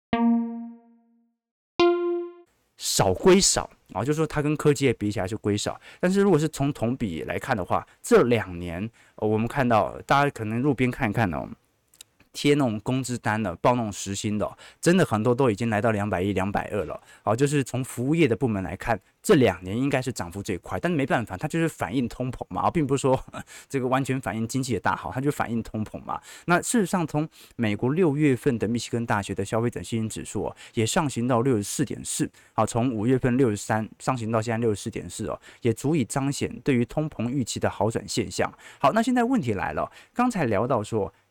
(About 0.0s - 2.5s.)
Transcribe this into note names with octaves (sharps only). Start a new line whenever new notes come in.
A#3
F4